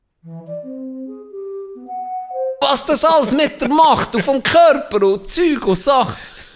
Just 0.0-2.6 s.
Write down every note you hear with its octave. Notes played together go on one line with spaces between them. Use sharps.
E3
D5
C4
G#4
G4
B3
F#5
C5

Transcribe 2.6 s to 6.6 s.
was das alles mit dir macht. Und vom Körper und Zeug und Sachen.